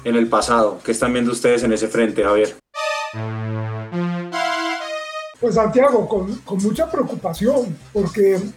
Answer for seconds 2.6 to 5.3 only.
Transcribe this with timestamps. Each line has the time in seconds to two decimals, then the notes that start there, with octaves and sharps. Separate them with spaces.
2.74 D5 D#5 A5 D#6
3.13 A2
3.91 F3
4.31 E4 F5 F#5 C6
4.80 D#5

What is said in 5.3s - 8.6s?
Pues Santiago, con, con mucha preocupación porque